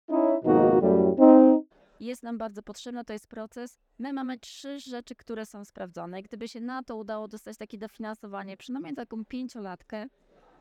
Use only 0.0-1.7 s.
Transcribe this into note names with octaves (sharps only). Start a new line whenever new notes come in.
C#4 D#4 E4
G#1 F2 B2 A#3 D#4 F#4
F#2 A2 G3
C4 D#4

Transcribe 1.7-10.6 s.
jest nam bardzo potrzebna, to jest proces. My mamy trzy rzeczy, które są sprawdzone. Gdyby się na to udało dostać takie dofinansowanie, przynajmniej taką pięciolatkę,